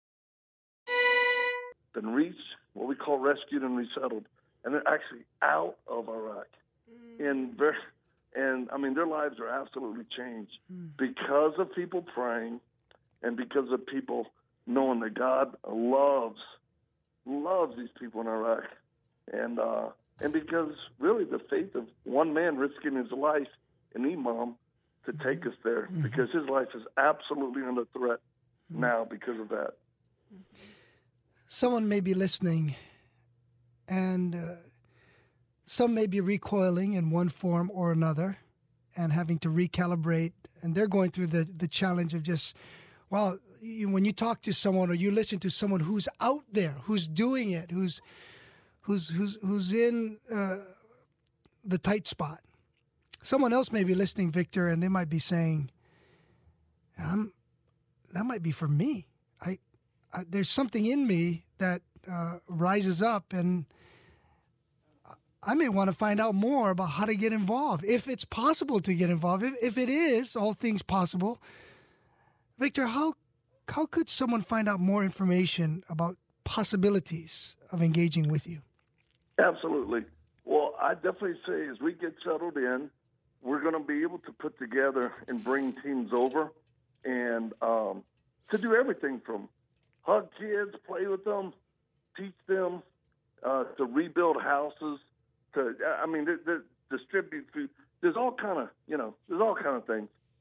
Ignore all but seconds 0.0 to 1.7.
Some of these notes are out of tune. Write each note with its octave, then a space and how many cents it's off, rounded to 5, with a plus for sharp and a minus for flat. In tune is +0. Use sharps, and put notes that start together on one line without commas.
B4 -15 B5 +0